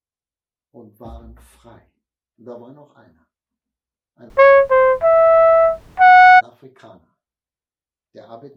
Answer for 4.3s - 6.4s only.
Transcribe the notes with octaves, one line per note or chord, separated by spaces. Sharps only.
C#5
C5
E5
F#5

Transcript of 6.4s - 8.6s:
Afrikaner, der Abed